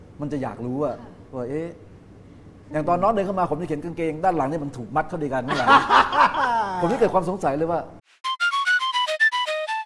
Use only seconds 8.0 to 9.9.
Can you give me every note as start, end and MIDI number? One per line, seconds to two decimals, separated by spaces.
8.24 8.34 84
8.40 8.51 89
8.52 8.65 85
8.66 8.79 90
8.80 8.91 84
8.93 9.05 83
9.08 9.15 75
9.20 9.27 93
9.32 9.45 83
9.47 9.65 75
9.68 9.81 81